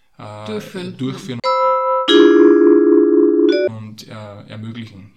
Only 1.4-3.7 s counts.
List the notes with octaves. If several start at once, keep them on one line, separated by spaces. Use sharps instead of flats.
C5 B5 E6
D4 E4 F4 G#4
F#4 D5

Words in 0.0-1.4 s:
äh, durchführen, durchführen